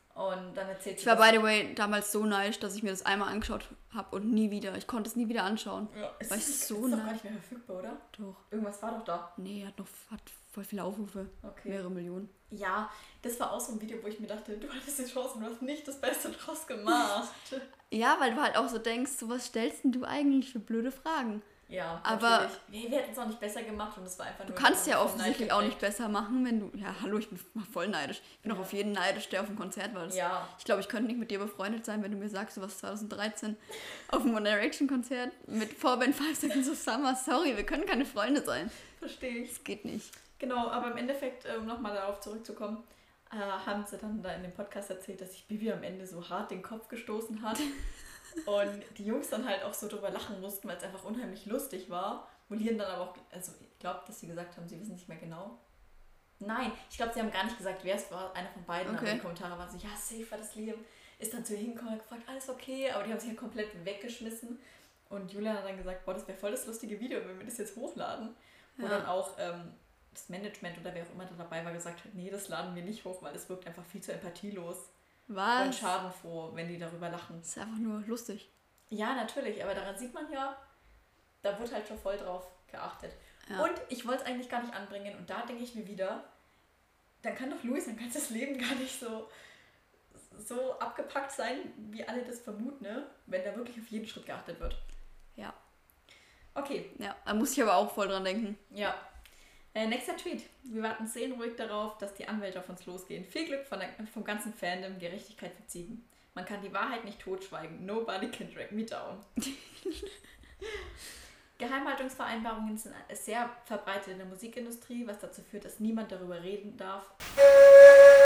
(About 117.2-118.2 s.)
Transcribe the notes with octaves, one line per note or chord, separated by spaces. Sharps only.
C#5